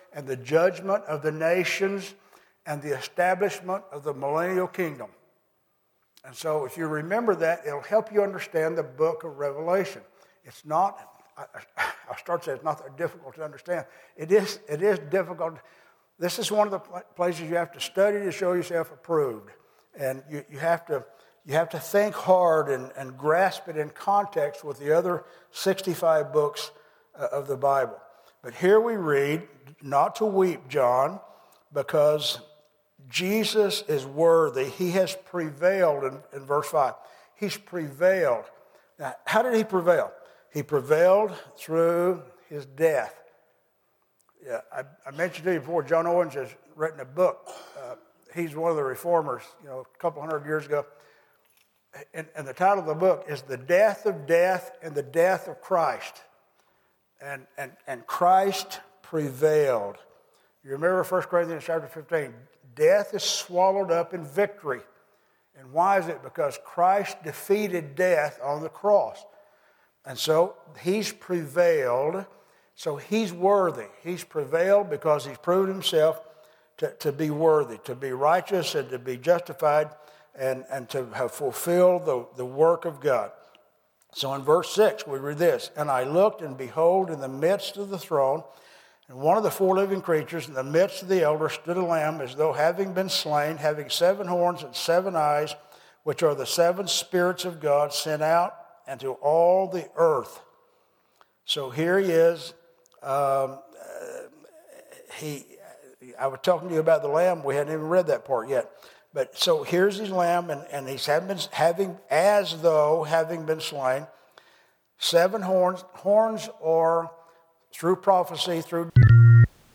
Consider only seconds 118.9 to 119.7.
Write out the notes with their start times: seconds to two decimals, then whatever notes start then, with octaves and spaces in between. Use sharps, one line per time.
118.96 B2
119.03 A2
119.09 A#2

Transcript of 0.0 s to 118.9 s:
and the judgment of the nations and the establishment of the millennial kingdom. And so, if you remember that, it'll help you understand the book of Revelation. It's not, I, will start saying it's not that difficult to understand. It is, it is difficult. This is one of the places you have to study to show yourself approved. And you, you, have, to, you have to think hard and, and grasp it in context with the other 65 books uh, of the Bible. But here we read, not to weep, John, because Jesus is worthy. He has prevailed in, in verse 5. He's prevailed. Now, how did he prevail? He prevailed through his death. Yeah, I, I mentioned to you before, John Owens has written a book. Uh, he's one of the reformers, you know, a couple hundred years ago. And, and, the title of the book is The Death of Death and the Death of Christ. And, and, and Christ prevailed. You remember 1 Corinthians chapter 15 death is swallowed up in victory. And why is it? Because Christ defeated death on the cross. And so he's prevailed. So he's worthy. He's prevailed because he's proved himself to, to be worthy, to be righteous and to be justified and, and to have fulfilled the, the work of God. So in verse 6, we read this And I looked, and behold, in the midst of the throne, and one of the four living creatures in the midst of the elders stood a lamb as though having been slain, having seven horns and seven eyes, which are the seven spirits of God sent out into all the earth. So here he is. Um, uh, he, I was talking to you about the lamb. We hadn't even read that part yet. But so here's his lamb, and, and he's having, having, as though having been slain, seven horns. Horns are through prophecy, through